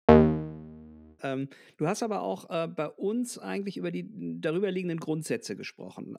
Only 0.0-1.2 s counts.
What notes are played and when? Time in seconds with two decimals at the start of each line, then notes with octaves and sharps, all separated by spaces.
0.09 D#2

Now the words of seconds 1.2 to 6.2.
Ähm, du hast aber auch äh, bei uns eigentlich über die darüber liegenden Grundsätze gesprochen.